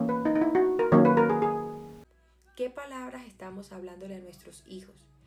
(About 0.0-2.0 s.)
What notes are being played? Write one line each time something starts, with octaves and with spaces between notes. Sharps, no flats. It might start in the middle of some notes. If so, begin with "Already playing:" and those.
Already playing: E3 A#3 C#4
B4
D#4
D#4
E4
F#4
A#4
D#3 F#3 A#3 C#4 C#5
B4
A#4
G#4
G#4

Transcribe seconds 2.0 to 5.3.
qué palabras estamos hablándole a nuestros hijos